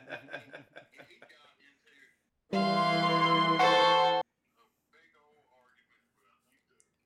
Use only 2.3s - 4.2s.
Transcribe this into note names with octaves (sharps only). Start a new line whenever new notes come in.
E3 G3 F5 C6
A4 C5 F#5 C#6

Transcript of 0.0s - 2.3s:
He, he got into